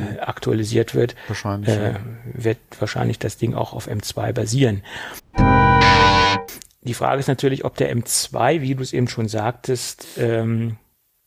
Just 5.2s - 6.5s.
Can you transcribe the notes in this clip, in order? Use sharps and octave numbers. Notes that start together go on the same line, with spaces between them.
F1 G#2 C3 A#4 B4 G5
G2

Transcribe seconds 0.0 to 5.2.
äh, aktualisiert wird, wahrscheinlich, äh, ja. wird wahrscheinlich das Ding auch auf M2 basieren.